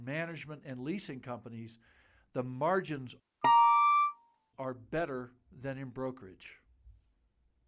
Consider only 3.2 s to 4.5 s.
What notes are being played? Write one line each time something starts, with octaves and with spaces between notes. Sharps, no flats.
A#5 D6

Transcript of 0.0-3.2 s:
management and leasing companies, the margins